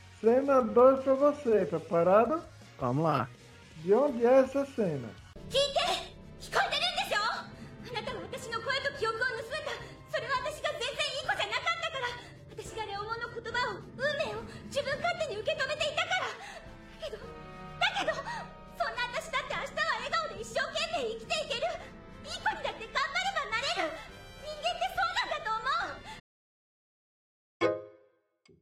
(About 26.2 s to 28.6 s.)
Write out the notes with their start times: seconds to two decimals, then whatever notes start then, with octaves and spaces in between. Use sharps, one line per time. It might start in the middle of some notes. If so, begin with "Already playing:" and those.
27.61 F4 G#4 B4 C5 D#5